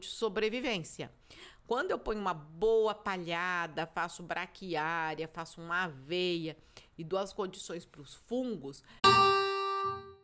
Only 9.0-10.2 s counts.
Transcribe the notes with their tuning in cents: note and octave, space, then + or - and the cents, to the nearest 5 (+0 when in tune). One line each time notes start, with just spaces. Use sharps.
G4 +0 A#5 -30